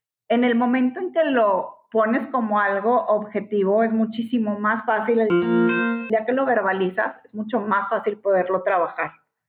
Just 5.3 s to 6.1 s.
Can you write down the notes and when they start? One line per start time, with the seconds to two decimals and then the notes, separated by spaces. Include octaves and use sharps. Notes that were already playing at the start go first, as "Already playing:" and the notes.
Already playing: F3
5.42 A#3
5.69 C5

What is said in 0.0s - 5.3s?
En el momento en que lo pones como algo objetivo, es muchísimo más fácil, el